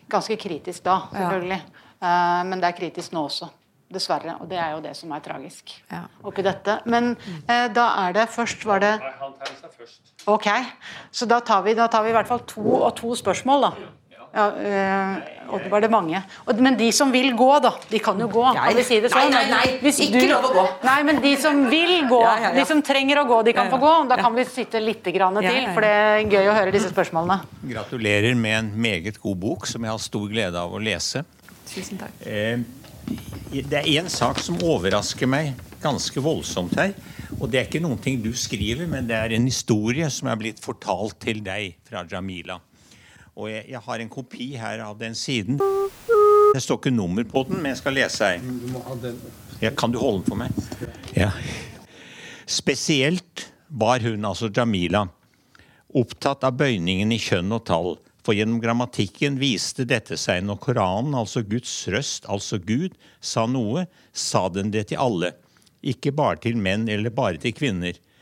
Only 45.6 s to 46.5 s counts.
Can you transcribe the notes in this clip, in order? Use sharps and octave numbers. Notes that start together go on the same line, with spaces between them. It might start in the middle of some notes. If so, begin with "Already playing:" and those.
Already playing: G4
A#4
G#4